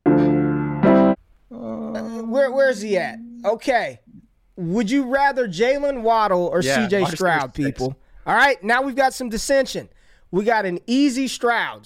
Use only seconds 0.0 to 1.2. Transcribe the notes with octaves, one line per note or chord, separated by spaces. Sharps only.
D2 D3 F3
G3 C4 E4